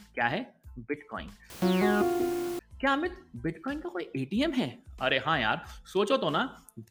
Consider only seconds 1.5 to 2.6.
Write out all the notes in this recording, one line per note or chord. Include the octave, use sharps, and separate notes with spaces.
F#3 F4
G#3 F#4
F4
F4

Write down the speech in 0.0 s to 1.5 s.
क्या है? बिटकॉइन